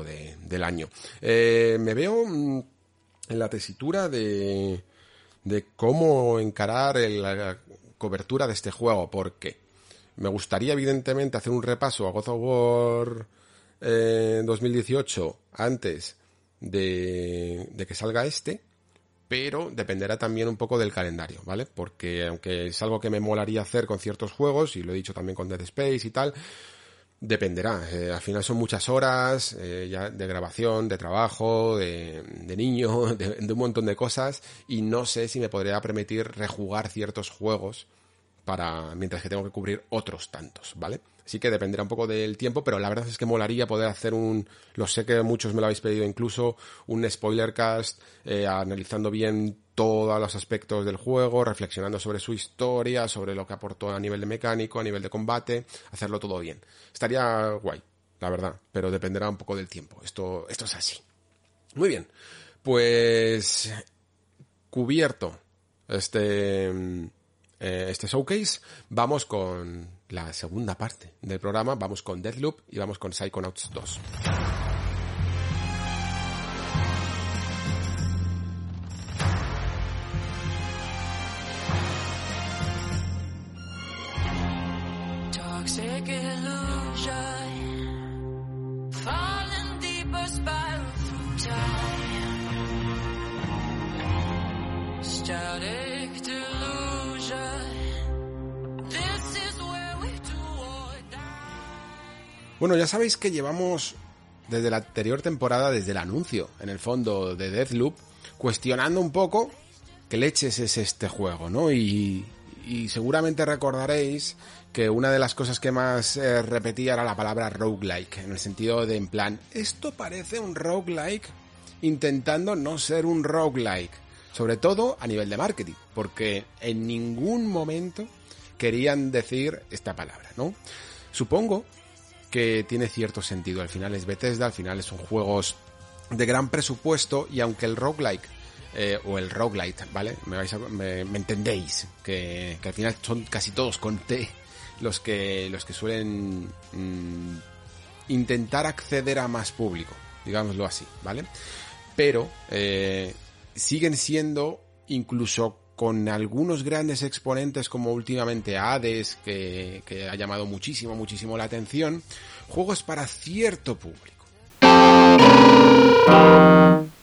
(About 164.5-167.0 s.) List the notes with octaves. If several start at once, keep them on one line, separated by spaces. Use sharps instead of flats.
C4 G4 A4
C3 A3 C#4 D4 A#4 B4
F2 D#3 G4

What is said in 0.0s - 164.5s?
de, del año. Eh, me veo mm, en la tesitura de, de cómo encarar la cobertura de este juego, porque me gustaría, evidentemente, hacer un repaso a God of War eh, 2018 antes de, de que salga este, pero dependerá también un poco del calendario, ¿vale? Porque aunque es algo que me molaría hacer con ciertos juegos, y lo he dicho también con Dead Space y tal, Dependerá, eh, al final son muchas horas eh, ya de grabación, de trabajo, de, de niño, de, de, un montón de cosas y no sé si me podría permitir rejugar ciertos juegos para mientras que tengo que cubrir otros tantos, ¿vale? Así que dependerá un poco del tiempo, pero la verdad es que molaría poder hacer un, lo sé que muchos me lo habéis pedido incluso, un spoiler cast, eh, analizando bien todos los aspectos del juego, reflexionando sobre su historia, sobre lo que aportó a nivel de mecánico, a nivel de combate, hacerlo todo bien. Estaría guay, la verdad, pero dependerá un poco del tiempo. Esto, esto es así. Muy bien. Pues, cubierto este, eh, este showcase, vamos con la segunda parte del programa, vamos con Deathloop y vamos con Psychonauts 2. Toxic illusion, falling deeper spiral through time. Static Bueno, ya sabéis que llevamos desde la anterior temporada, desde el anuncio, en el fondo de Deathloop, cuestionando un poco qué leches es este juego, ¿no? Y, y seguramente recordaréis que una de las cosas que más eh, repetía era la palabra roguelike, en el sentido de en plan, esto parece un roguelike intentando no ser un roguelike, sobre todo a nivel de marketing, porque en ningún momento querían decir esta palabra, ¿no? Supongo que tiene cierto sentido, al final es Bethesda, al final son juegos de gran presupuesto y aunque el roguelike eh, o el roguelite, ¿vale? Me, vais a- me, entendéis, que, que al final son casi todos con T los que, los que suelen mm, intentar acceder a más público, digámoslo así, ¿vale? Pero eh, siguen siendo incluso con algunos grandes exponentes como últimamente Hades, que, que ha llamado muchísimo, muchísimo la atención, juegos para cierto público.